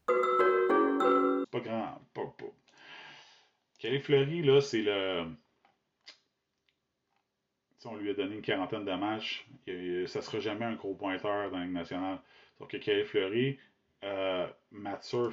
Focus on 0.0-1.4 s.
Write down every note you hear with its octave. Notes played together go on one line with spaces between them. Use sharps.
F#4 B4 D#6
E6
F#4 A#4 C#5
C#4 E4 G#4 C#5
C#4 F#4 B4 E6